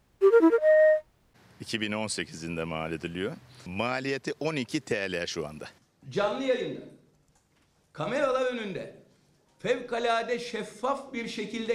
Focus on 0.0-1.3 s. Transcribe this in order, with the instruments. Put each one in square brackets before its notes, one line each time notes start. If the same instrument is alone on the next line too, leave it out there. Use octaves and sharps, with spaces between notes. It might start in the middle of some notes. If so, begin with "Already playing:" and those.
[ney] G4
A#4
E4
A#4
D#5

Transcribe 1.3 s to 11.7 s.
2018'inde mal ediliyor. Maliyeti 12 TL şu anda. Canlı yayında, kameralar önünde fevkalade şeffaf bir şekilde